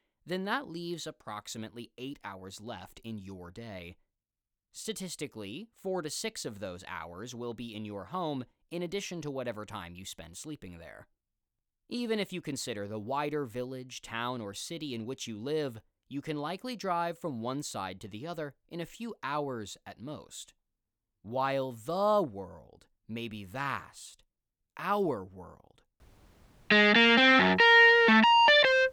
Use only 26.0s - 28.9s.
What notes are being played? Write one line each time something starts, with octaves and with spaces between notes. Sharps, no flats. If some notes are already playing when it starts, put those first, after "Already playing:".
G#3
A#3
C4
F#2
A#4
A3
A#5
D5
C5